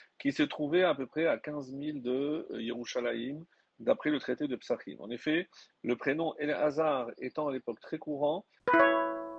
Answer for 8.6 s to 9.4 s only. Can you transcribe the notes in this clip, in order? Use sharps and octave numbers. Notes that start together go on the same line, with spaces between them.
B4
E4
C#5